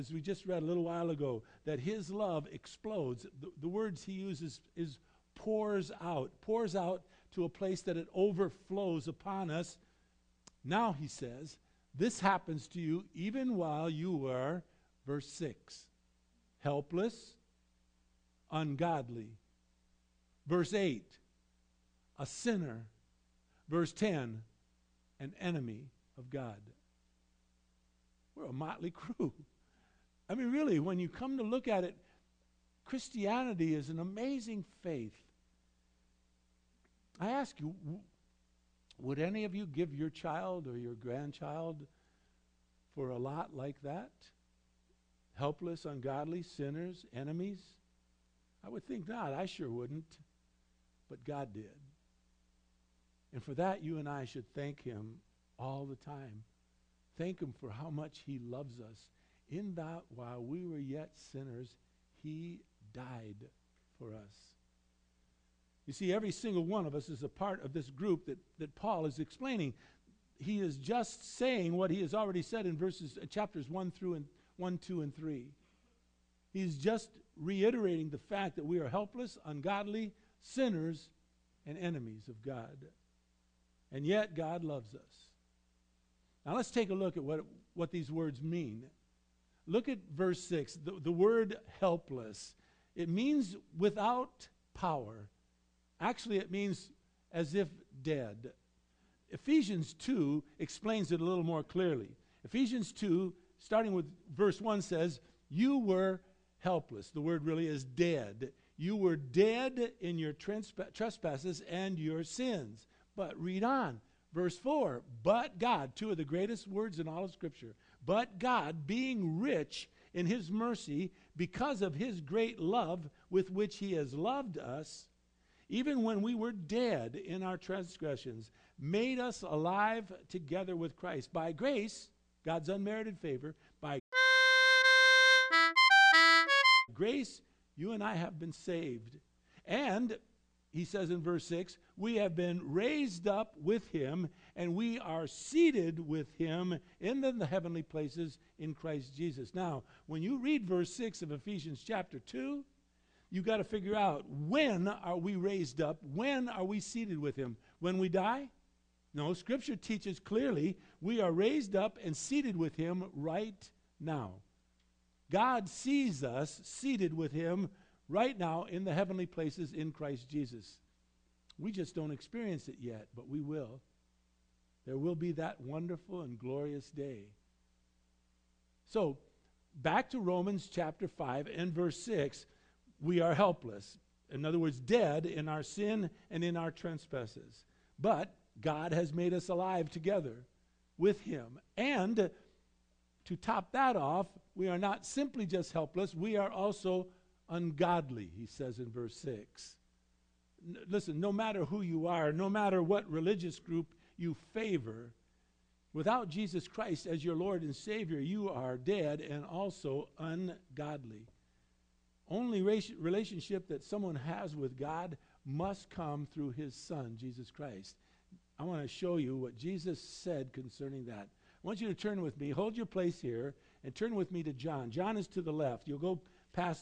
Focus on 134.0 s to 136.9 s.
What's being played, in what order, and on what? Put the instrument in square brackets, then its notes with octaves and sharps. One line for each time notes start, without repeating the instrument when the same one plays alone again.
[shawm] C5
C5
E4
C6
G5
E4
C#5
C6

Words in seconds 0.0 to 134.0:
as we just read a little while ago, that his love explodes. The, the, words he uses is pours out, pours out to a place that it overflows upon us. Now, he says, this happens to you even while you were, verse 6, helpless, ungodly. Verse 8, a sinner. Verse 10, an enemy of God. We're a motley crew. I mean, really, when you come to look at it, Christianity is an amazing faith. I ask you, would any of you give your child or your grandchild for a lot like that? Helpless, ungodly, sinners, enemies? I would think not. I sure wouldn't. But God did. And for that, you and I should thank Him all the time. Thank Him for how much He loves us. In that, while we were yet sinners, He died for us. You see, every single one of us is a part of this group that, that Paul is explaining. he is just saying what he has already said in verses uh, chapters 1 through and 1 2 and 3 he's just reiterating the fact that we are helpless ungodly sinners and enemies of god. And yet god loves us. Now let's take a look at what, what these words mean. Look at verse 6 the, the word helpless it means without power actually it means as if dead Ephesians 2 explains it a little more clearly. Ephesians 2, starting with verse 1, says, You were helpless. The word really is dead. You were dead in your trespasses and your sins. But read on. Verse 4 But God, two of the greatest words in all of Scripture, but God, being rich in his mercy, because of his great love with which he has loved us, even when we were dead in our transgressions, made us alive together with Christ. By grace, God's unmerited favor, by